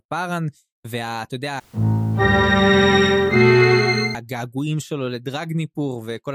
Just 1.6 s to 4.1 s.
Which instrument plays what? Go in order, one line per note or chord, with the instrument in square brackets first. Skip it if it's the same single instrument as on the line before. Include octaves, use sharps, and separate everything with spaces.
[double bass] A1
[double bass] D2 G2 [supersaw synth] G3 A#6 [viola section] G4
[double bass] F1
[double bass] B2 [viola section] A3 F#4 G#4 [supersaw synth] C7